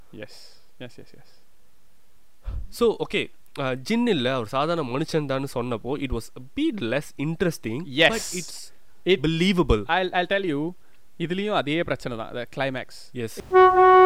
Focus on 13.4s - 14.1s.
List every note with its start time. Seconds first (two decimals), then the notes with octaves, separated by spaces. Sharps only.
13.53 F#4
13.74 F#4